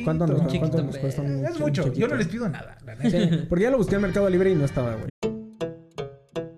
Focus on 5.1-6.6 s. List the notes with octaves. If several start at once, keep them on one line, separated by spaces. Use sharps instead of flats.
A2 A4
E3
C#3
E3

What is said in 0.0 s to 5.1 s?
¿Cuánto nos, un cuánto nos cuesta un, Es un mucho. Yo chiquito? no les pido nada. la neta. Sí, porque ya lo busqué en Mercado Libre y no estaba, güey.